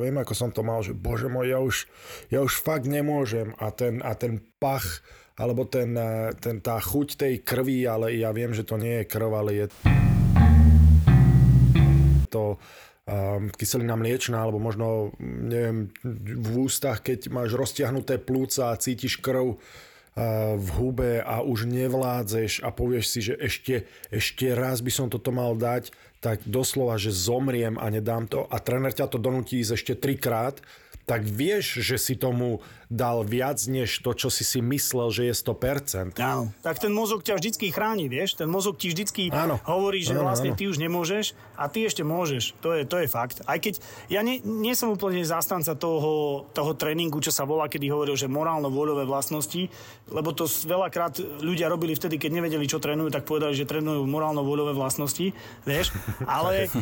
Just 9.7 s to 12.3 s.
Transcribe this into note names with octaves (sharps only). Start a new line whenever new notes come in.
F1 A2 C#3
D#2 A3 A#3
B1 C#3 F3
C#2 E3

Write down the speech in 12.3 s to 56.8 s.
to um, kyselina mliečná, alebo možno, neviem, v ústach, keď máš roztiahnuté plúca a cítiš krv, v hube a už nevládzeš a povieš si, že ešte, ešte raz by som toto mal dať, tak doslova, že zomriem a nedám to. A tréner ťa to donutí ísť ešte trikrát, tak vieš, že si tomu dal viac než to, čo si si myslel, že je 100%. Áno. Tak ten mozog ťa vždycky chráni, vieš? Ten mozog ti vždycky áno. hovorí, že áno, vlastne áno. ty už nemôžeš a ty ešte môžeš. To je, to je fakt. Aj keď ja nie, nie som úplne zástanca toho, toho tréningu, čo sa volá, kedy hovoril, že morálno-vôľové vlastnosti, lebo to veľakrát ľudia robili vtedy, keď nevedeli, čo trénujú, tak povedali, že trénujú morálno-vôľové vlastnosti, vieš? Ale...